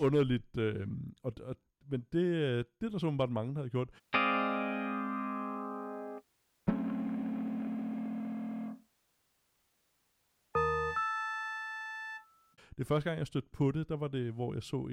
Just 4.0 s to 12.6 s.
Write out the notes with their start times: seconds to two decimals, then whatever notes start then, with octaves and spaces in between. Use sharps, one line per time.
4.14 G#3 C4 D5 D#5 F5
6.68 F#3 A3 C4 C#4
10.55 D#2 A#4 A5 D#6
10.96 E6